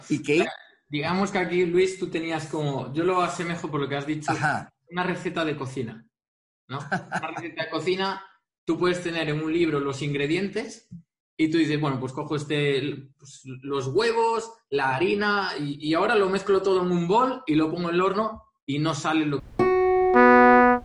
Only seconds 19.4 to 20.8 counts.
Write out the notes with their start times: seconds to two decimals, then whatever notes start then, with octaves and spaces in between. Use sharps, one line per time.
19.59 F#4
20.15 B3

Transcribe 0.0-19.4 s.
Y que... Digamos que aquí, Luis, tú tenías como, yo lo asemejo por lo que has dicho, una receta de cocina, ¿no? Una receta de cocina, tú puedes tener en un libro los ingredientes y tú dices, bueno, pues cojo este, pues, los huevos, la harina y, ahora lo mezclo todo en un bol y lo pongo en el horno y no sale lo